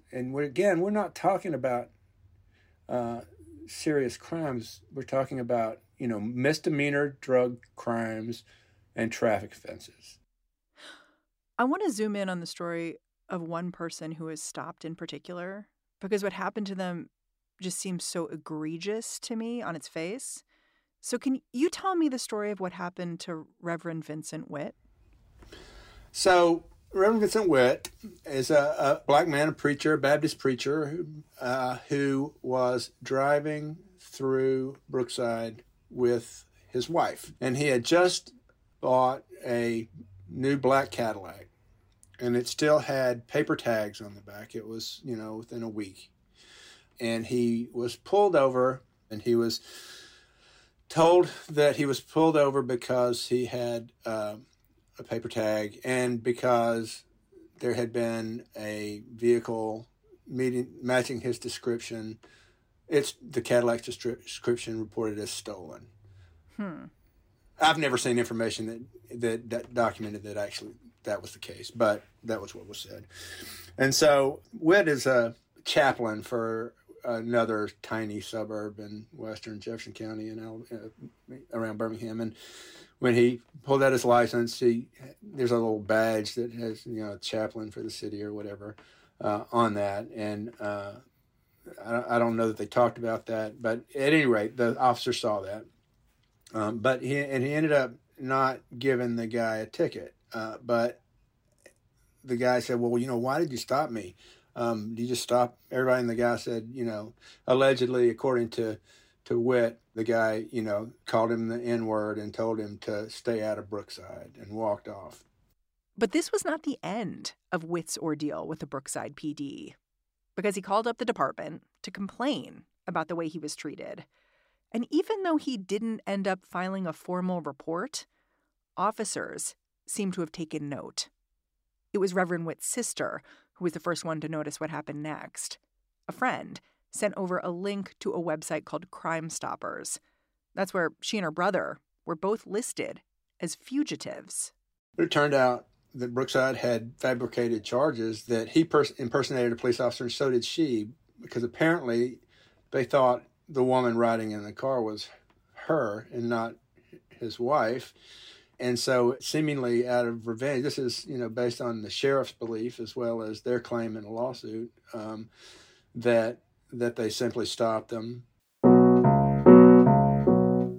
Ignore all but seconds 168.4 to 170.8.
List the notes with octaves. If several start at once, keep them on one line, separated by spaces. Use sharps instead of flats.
B2 F#3 B3 F#4
C#2
B2 F#3 B3 F#4
C#2
B2 F#3 B3 F#4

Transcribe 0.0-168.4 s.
And we're, again, we're not talking about uh, serious crimes, we're talking about, you know, misdemeanor drug crimes and traffic offenses. I want to zoom in on the story of one person who was stopped in particular because what happened to them just seems so egregious to me on its face. So, can you tell me the story of what happened to Reverend Vincent Witt? So, Reverend Vincent Witt is a, a, black man, a preacher, a Baptist preacher, who, uh, who was driving through Brookside with his wife. And he had just bought a new black Cadillac, and it still had paper tags on the back. It was, you know, within a week. And he was pulled over, and he was told that he was pulled over because he had. Uh, a paper tag, and because there had been a vehicle meeting matching his description, it's the Cadillac's description reported as stolen. Hmm. I've never seen information that, that that documented that actually that was the case, but that was what was said. And so Witt is a chaplain for another tiny suburb in western Jefferson County and uh, around Birmingham, and when he pulled out his license, he there's a little badge that has you know chaplain for the city or whatever uh, on that, and uh, I, I, don't know that they talked about that, but at any rate, the officer saw that. Um, but he and he ended up not giving the guy a ticket, uh, but the guy said, "Well, you know, why did you stop me? Um, you just stop everybody?" And the guy said, "You know, allegedly, according to." to Witt, the guy, you know, called him the N word and told him to stay out of Brookside and walked off. But this was not the end of Witt's ordeal with the Brookside PD, because he called up the department to complain about the way he was treated. And even though he didn't end up filing a formal report, officers seem to have taken note. It was Reverend Witt's sister who was the first one to notice what happened next. A friend sent over a link to a website called Crime Stoppers. That's where she and her brother were both listed as fugitives. It turned out that Brookside had fabricated charges that he pers- impersonated a police officer, and so did she, because apparently they thought the woman riding in the car was her and not his wife. And so, seemingly out of revenge, this is you know based on the sheriff's belief as well as their claim in a lawsuit um, that that they simply stopped them.